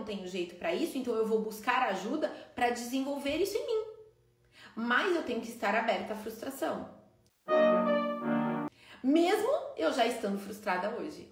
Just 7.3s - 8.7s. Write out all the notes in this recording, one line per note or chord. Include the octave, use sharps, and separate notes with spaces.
F#3 A#3 D4 D#5
D5
D#3 F#3 A#3 D4